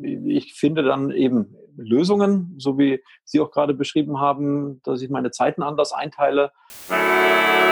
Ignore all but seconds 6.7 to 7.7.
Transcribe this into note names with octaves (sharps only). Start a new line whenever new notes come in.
F#2 D3 F#3 A3 E4